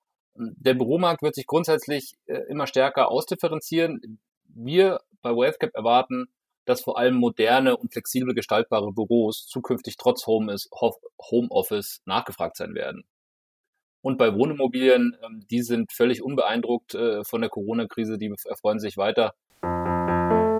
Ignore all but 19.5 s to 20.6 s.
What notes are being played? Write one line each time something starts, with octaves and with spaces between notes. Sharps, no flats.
F2
F2
F2
A3